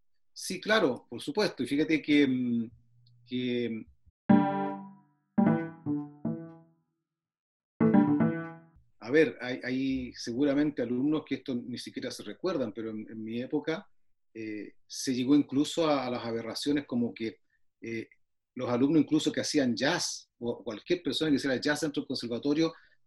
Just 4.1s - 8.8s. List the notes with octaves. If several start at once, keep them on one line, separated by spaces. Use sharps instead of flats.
D3 G3
G3
E3
D3
E3
E3 A3
D3 G3
D3
E3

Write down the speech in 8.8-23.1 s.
a ver, hay, seguramente alumnos que esto ni siquiera se recuerdan, pero en, mi época eh, se llegó incluso a, las aberraciones como que eh, los alumnos incluso que hacían jazz, o cualquier persona que hiciera jazz dentro del conservatorio,